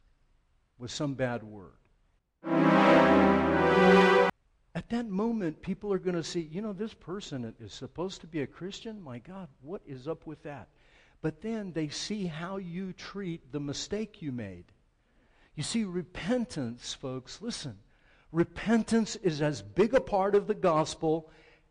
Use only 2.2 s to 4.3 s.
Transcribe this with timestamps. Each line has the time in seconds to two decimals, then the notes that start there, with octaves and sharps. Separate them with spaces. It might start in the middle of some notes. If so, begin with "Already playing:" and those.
2.42 E3 G3 C4 C#4 D#4 E4
2.99 E2 G3
3.41 F#3 G4 B4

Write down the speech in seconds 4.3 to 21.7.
At that moment, people are going to see, you know, this person is supposed to be a Christian. My God, what is up with that? But then they see how you treat the mistake you made. You see, repentance, folks, listen, repentance is as big a part of the gospel